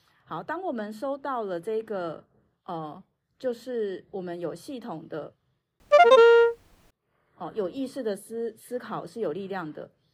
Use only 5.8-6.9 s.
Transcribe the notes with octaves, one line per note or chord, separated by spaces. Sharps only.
D5
F5
A#4
C5
A#4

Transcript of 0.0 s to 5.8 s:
好，当我们收到了这个呃，就是我们有系统的